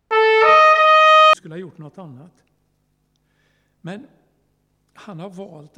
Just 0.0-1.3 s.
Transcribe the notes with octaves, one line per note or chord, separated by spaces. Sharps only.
A4
D#5
D#5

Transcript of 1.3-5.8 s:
skulle ha gjort något annat. Men han har valt